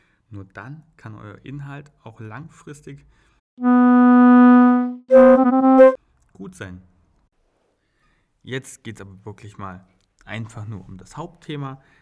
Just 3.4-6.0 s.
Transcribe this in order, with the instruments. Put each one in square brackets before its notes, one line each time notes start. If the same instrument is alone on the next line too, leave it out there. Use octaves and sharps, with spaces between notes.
[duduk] B3
[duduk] B3 [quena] C5
[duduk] C4
B3
C4
C4
[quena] C5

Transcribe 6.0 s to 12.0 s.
gut sein. Jetzt geht es aber wirklich mal einfach nur um das Hauptthema.